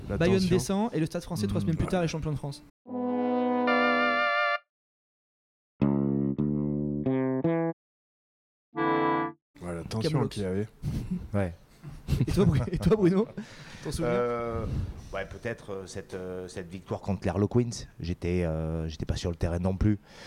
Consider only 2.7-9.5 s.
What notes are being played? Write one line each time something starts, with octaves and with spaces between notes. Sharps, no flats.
G#2 B3
D5 F5
C#2
D2
C3
E3
F2 D3 E3 A#3 D4 E4